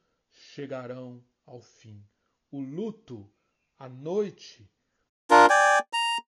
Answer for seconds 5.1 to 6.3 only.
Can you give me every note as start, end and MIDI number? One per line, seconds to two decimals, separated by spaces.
5.31 5.46 62
5.31 5.46 65
5.31 5.46 70
5.50 5.79 74
5.50 5.79 79
5.50 5.79 80
5.93 6.18 82